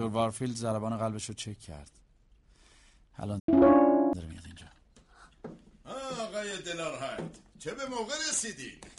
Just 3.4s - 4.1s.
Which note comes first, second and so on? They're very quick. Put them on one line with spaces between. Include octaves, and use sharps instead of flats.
E4 C#4 F4 C#5 D4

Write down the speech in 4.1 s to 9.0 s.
داره میاد اینجا. آقای دلارهند چه به موقع رسیدی؟